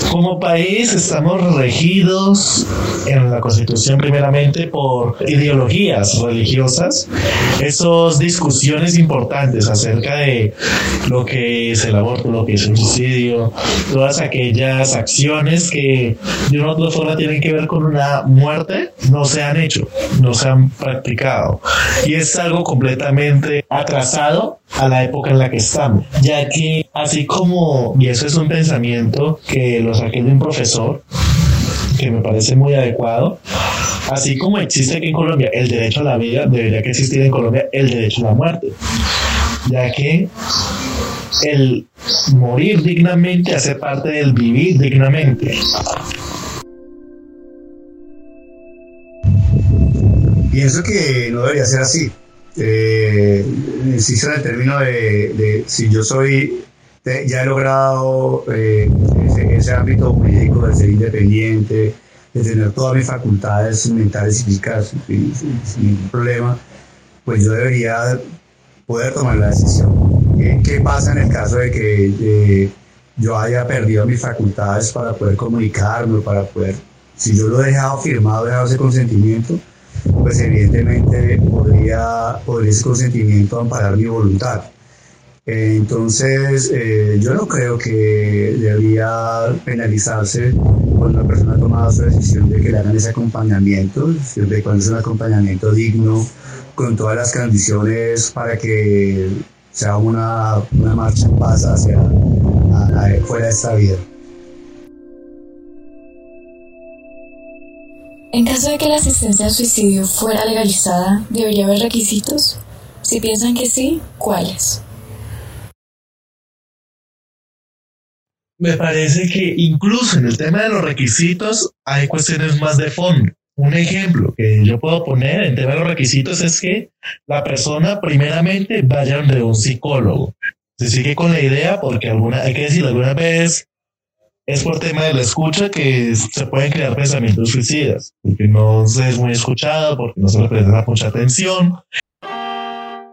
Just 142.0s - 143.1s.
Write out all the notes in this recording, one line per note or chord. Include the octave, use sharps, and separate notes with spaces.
A#3 G4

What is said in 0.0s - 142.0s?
Como país estamos regidos en la Constitución primeramente por ideologías religiosas. Esas discusiones importantes acerca de lo que es el aborto, lo que es el suicidio, todas aquellas acciones que de una u otra forma tienen que ver con una muerte, no se han hecho, no se han practicado. Y es algo completamente atrasado a la época en la que estamos, ya que así como, y eso es un pensamiento que lo saqué de un profesor, que me parece muy adecuado, así como existe aquí en Colombia el derecho a la vida, debería que existir en Colombia el derecho a la muerte, ya que el morir dignamente hace parte del vivir dignamente. Pienso que no debería ser así. Eh, existe el término de, si yo soy, ya he logrado eh, ese, ámbito jurídico de ser independiente, de tener todas mis facultades mentales y físicas sin, ningún problema, pues yo debería poder tomar la decisión. ¿Qué, pasa en el caso de que yo haya perdido mis facultades para poder comunicarme, para poder, si yo lo he dejado firmado, he dejado ese consentimiento, pues evidentemente podría, podría ese consentimiento amparar mi voluntad. Entonces, eh, yo no creo que debería penalizarse cuando una persona ha tomado su decisión de que le hagan ese acompañamiento, siempre cuando es un acompañamiento digno, con todas las condiciones para que sea una, una marcha en paz hacia fuera de esta vida. En caso de que la asistencia al suicidio fuera legalizada, ¿debería haber requisitos? Si piensan que sí, ¿cuáles? Me parece que incluso en el tema de los requisitos hay cuestiones más de fondo. Un ejemplo que yo puedo poner en tema de los requisitos es que la persona primeramente vaya de un psicólogo. Se sigue con la idea porque alguna, hay que decir, alguna vez es por tema de la escucha que se pueden crear pensamientos suicidas, porque no se es muy escuchado, porque no se le presta mucha atención,